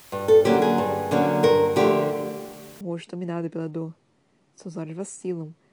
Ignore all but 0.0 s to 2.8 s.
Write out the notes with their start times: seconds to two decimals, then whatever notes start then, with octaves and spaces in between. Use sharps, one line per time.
0.12 G2
0.28 A4
0.45 D3 F#3 A#3 C#4 G4
0.62 G#4
0.78 G2
1.11 D3 F#3 A#3 C#4
1.43 G2 A#4
1.76 D3 F3 A3 G4